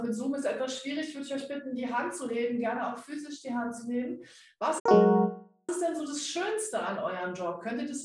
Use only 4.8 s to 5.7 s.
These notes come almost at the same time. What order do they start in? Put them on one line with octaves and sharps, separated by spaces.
A#4 F#4 G#3 F#3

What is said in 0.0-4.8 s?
mit Zoom ist etwas schwierig, würde ich euch bitten, die Hand zu heben, gerne auch physisch die Hand zu nehmen. Was